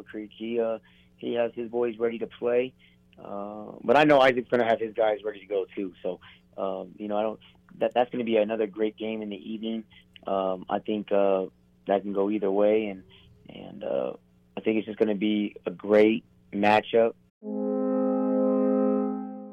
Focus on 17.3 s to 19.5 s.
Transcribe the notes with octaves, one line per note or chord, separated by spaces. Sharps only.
G#3 C4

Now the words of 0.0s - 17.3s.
Creek. He uh, he has his boys ready to play. Uh, but I know Isaac's going to have his guys ready to go too. So, um, you know, I don't. That that's going to be another great game in the evening. Um, I think uh, that can go either way, and and uh, I think it's just going to be a great matchup